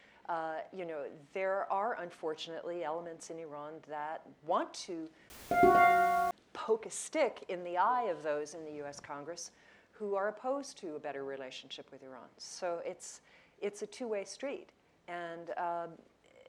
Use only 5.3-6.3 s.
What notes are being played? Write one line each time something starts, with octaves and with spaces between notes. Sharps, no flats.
F5
F#4
F5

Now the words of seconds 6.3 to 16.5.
poke a stick in the eye of those in the US Congress who are opposed to a better relationship with Iran. So it's, it's a two way street. And um,